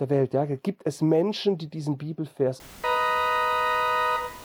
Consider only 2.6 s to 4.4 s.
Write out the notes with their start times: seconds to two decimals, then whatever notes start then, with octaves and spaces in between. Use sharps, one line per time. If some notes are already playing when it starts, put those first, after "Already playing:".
2.84 B4 D#5 A#5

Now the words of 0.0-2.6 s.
der Welt ja, gibt es Menschen, die diesen Bibelvers